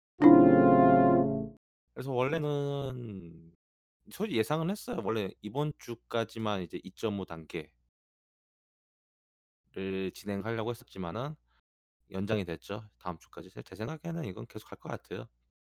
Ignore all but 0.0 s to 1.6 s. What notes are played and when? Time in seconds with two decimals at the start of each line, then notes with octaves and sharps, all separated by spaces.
0.22 A1 C#3 F#3 A3 C4 D4 E4 F4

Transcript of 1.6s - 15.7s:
그래서 원래는 솔직히 예상은 했어요. 원래 이번 주까지만 이제 2.5 단계를 진행하려고 했었지만은 연장이 됐죠. 다음 주까지. 제 생각에는 이건 계속 갈 것 같아요.